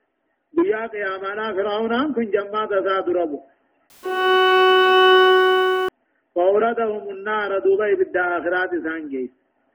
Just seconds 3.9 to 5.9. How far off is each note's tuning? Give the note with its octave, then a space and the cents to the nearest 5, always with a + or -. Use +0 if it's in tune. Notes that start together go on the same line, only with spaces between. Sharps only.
F#4 +15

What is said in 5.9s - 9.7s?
فأوردهم النار دبي بالآخرات سانجيس.